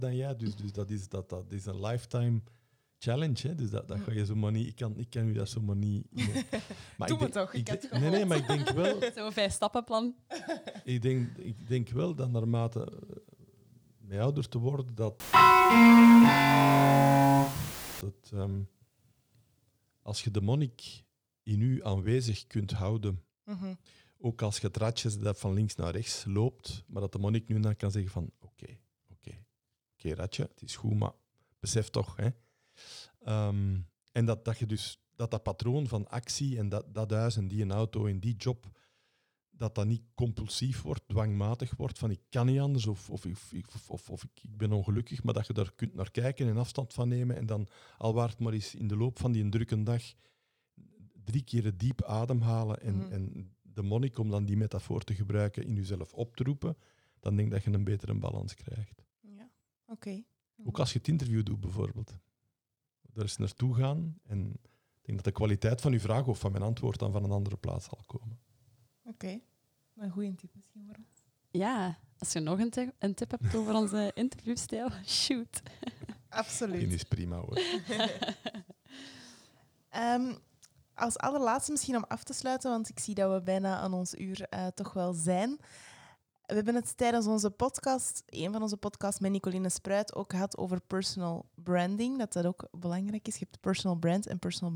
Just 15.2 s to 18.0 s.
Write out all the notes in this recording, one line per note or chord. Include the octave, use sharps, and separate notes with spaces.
F#4 B5 C6 E6
A#3
C#3 A5